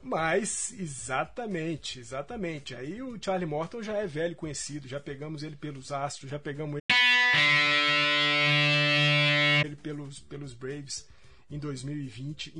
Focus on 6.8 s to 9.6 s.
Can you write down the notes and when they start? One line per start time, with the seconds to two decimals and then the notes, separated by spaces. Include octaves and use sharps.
6.91 B3
7.33 D3